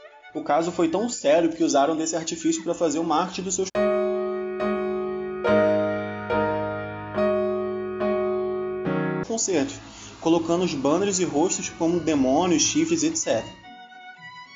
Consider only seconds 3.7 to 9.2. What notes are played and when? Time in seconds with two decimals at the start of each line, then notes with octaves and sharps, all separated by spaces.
3.75 G#3 F#4 D#5
4.60 G#3 F#4 D#5
5.44 G#2 G#3 D#4 A#4
6.30 G#2 G#3 D#4 A#4
7.14 G#3 F#4 D#5
8.00 G#3 F#4 D#5
8.85 D#3 F#3 C#4